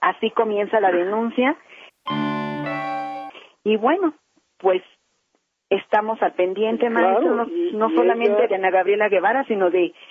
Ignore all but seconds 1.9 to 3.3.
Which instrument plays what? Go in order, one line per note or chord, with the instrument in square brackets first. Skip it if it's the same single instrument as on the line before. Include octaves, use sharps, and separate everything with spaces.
[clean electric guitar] D2 C6 [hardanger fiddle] D4
[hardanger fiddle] C#5 G5 [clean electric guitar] E5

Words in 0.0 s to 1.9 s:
Así comienza la denuncia.